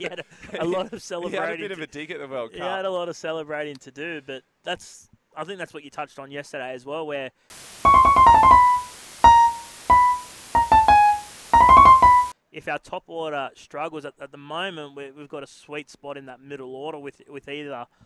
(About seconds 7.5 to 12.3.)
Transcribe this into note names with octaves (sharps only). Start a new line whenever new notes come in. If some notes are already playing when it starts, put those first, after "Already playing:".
C#6
C6
C#6
C6
A#5
A5
C6
B5
A#5
B5
A#5
A5
G#5
A#5
B5
C6
C#6
C6
B5